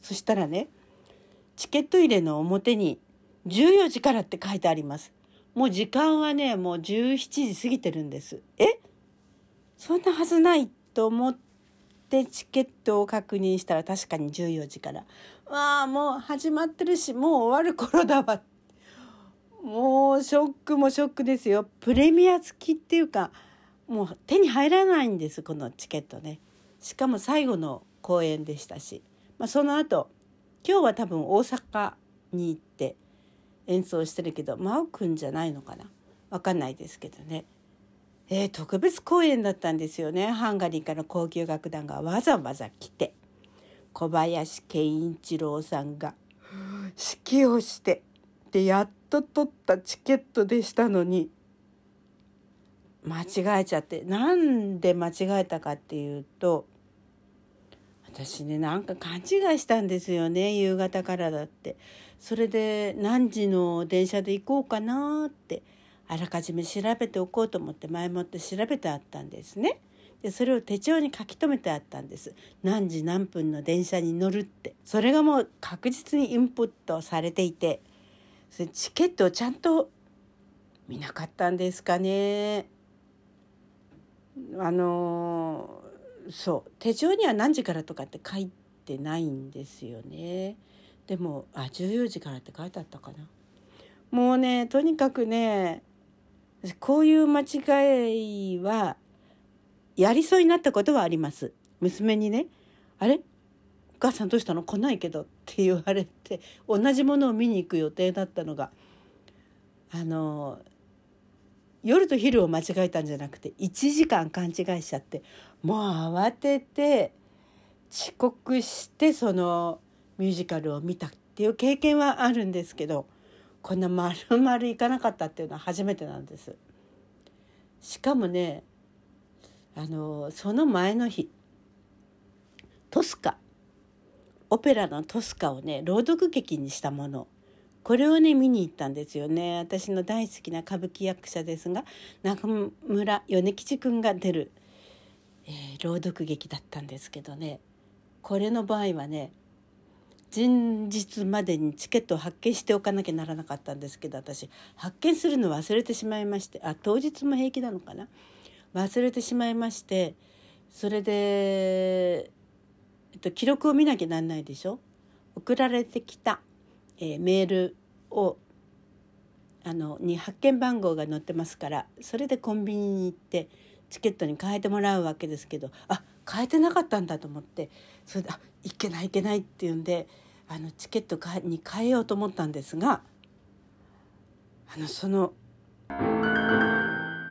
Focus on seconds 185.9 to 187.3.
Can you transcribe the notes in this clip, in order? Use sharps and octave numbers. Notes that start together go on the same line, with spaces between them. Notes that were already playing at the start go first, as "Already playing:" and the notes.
Already playing: C#2
C3 E3 A3
C#2 F#6
G6
C3 E3 A3 F#6
G6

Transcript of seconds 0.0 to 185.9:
そしたらね、チケット入れの表に 14時からって書いてあります。もう時間はね、もう17時過ぎてるんです。え？そんなはずないと思っ てチケットを確認したら確かに14時から。わあ、もう始まってるし、もう終わる頃だわってもうショックもショックですよ。プレミア付きっていうか、もう手に入らないんです、このチケットね。しかも最後の公演でしたし。まあ、その後、今日は多分大阪に行って演奏してるけど、真央くんじゃないのかなわかんないですけどね。えー、特別公演だったんですよね。ハンガリーから高級楽団がわざわざ来て、小林健一郎さんが指揮をして、で、やっと取ったチケットでしたのに、間違えちゃって、なんで間違えたかっていうと、私ね、なんか勘違いしたんですよね、夕方からだって。それで何時の電車で行こうかなって、あらかじめ調べておこうと思って前もって調べてあったんですね。で、それを手帳に書き留めてあったんです。何時何分の電車に乗るって。それがもう確実にインプットされていて、チケットをちゃんと見なかったんですかね。あのそう手帳には何時からとかって書いてないんですよね。でもあ14時からって書いてあったかな。もうねとにかくねこういう間違いはやりそうになったことはあります。娘にね「あれ？母さんどうしたの？来ないけど」って言われて同じものを見に行く予定だったのがあの 夜と昼を間違えたんじゃなくて1時間勘違いしちゃって もう慌てて遅刻してそのミュージカルを見たっていう経験はあるんですけどこんな丸々行かなかったっていうのは初めてなんです。しかもねあのその前の日トスカオペラのトスカをね、朗読劇にしたもの。これをね、見に行ったんですよね。私の大好きな歌舞伎役者ですが、中村米吉くんが出る、えー、朗読劇だったんですけどね。これの場合はね、前日までにチケットを発見しておかなきゃならなかったんですけど、私、発見するの忘れてしまいまして、あ、当日も平気なのかな？忘れてしまいまして、それで、えっと、記録を見なきゃなんないでしょ？送られてきた、えー、メールをあのに発券番号が載ってますからそれでコンビニに行ってチケットに変えてもらうわけですけどあ変えてなかったんだと思ってそれであいけないいけないっていうんであのチケットに変えようと思ったんですがあのその